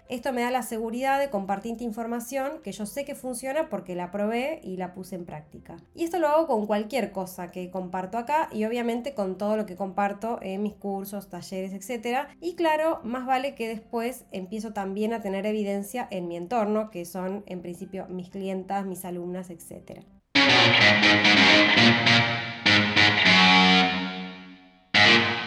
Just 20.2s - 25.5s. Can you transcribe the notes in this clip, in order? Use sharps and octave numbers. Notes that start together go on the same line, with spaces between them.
C#3
B2
A#2
G#2
G#2
G#2
F#2
G#2
A#2
A#2
G#2
G#2
F#2
G#2
A#2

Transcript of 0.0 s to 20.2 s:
Esto me da la seguridad de compartirte información que yo sé que funciona porque la probé y la puse en práctica. Y esto lo hago con cualquier cosa que comparto acá y obviamente con todo lo que comparto en mis cursos, talleres, etc. Y claro, más vale que después empiezo también a tener evidencia en mi entorno, que son en principio mis clientes mis alumnas, etc.